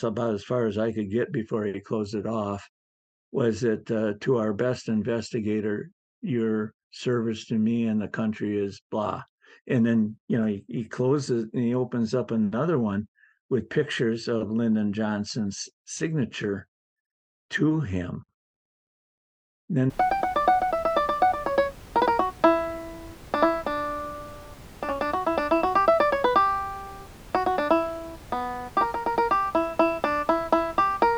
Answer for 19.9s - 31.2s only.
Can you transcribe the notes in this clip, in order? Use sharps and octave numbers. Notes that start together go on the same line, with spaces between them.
F#5
G5
F#5
D5
F#5
F#5
E5
E5
D5
D5
F#5
D5
C#5
C#5
A#4
B4
A#4
F#4
E4
D4
E4
D4
D4
C#4
D4
F#4
E4
D4
E4
F#4
G4
E5
D5
C#5
B4
G4
F#4
F#4
D4
E4
B3
G4
A#4
A#4
A#4
A#4
G4
E4
E4
D4
E4
E4
G4
A#4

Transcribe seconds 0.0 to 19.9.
about as far as I could get before he closed it off, was that uh, to our best investigator, your service to me and the country is blah and then you know he, he closes and he opens up another one with pictures of Lyndon Johnson's signature to him. Then